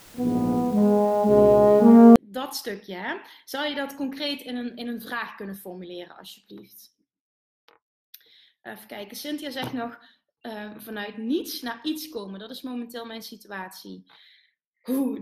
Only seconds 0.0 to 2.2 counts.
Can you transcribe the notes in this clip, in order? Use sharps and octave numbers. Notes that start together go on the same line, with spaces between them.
A#1 G#2 E3 B3
G#3
C#2 B2 G#3
A#3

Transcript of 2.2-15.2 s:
dat stukje, hè? Zou je dat concreet in een, in een vraag kunnen formuleren, alsjeblieft? Even kijken. Cynthia zegt nog: uh, vanuit niets naar iets komen. Dat is momenteel mijn situatie. Oeh,